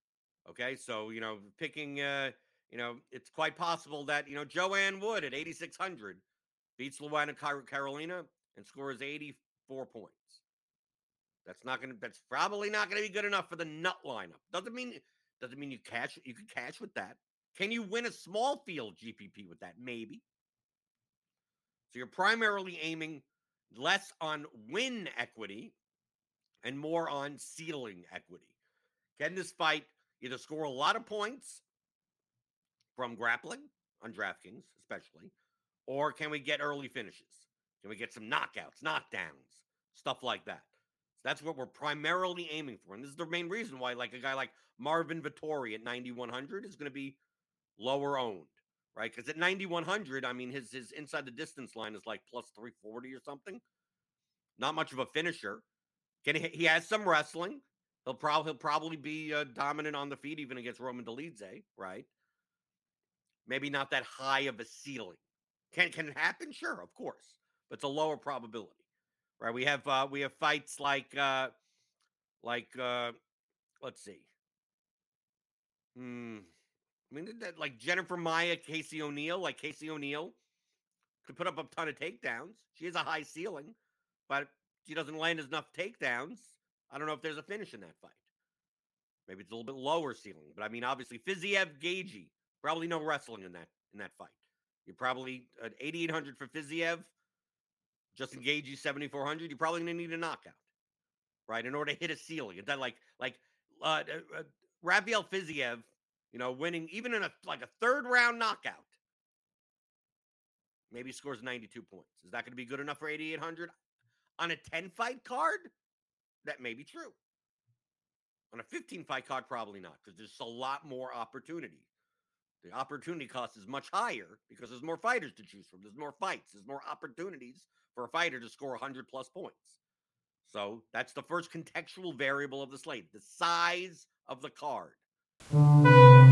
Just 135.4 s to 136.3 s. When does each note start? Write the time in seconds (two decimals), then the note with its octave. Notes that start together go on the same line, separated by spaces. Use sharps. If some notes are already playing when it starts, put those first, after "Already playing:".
135.52 D3
135.84 C3 B4